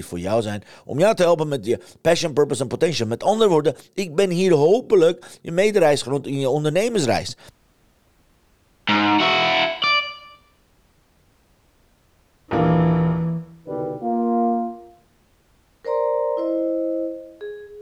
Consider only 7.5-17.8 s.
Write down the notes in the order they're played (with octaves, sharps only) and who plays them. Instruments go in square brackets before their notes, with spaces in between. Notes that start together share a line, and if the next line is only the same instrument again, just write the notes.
[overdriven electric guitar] G#2
E4 F#4
D5
[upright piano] D#1 G2 A#3 [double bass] E3
[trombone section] C2 B2 D3 D#3 G3 B4
A#3 F4
[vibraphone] A#4 C5 D5 A#5 C6
E4 C5 D#5
G#4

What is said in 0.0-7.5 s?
voor jou zijn. Om jou te helpen met je passion, purpose en potential. Met andere woorden, ik ben hier hopelijk je medereisgenoot in je ondernemersreis.